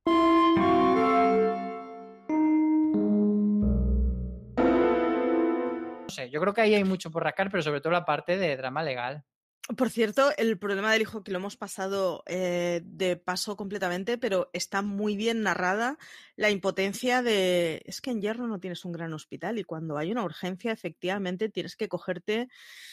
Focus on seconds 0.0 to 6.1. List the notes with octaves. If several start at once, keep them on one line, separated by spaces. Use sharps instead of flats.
E4 C6
G3 C4 F#4 F5 C#6
A4 F5
D#4
G#3
B1
B3 C4 E4 F4 A4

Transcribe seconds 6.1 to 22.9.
sé, yo creo que ahí hay mucho por rascar, pero sobre todo la parte de drama legal. Por cierto, el problema del hijo que lo hemos pasado eh, de paso completamente, pero está muy bien narrada la impotencia de es que en Hierro no tienes un gran hospital y cuando hay una urgencia efectivamente tienes que cogerte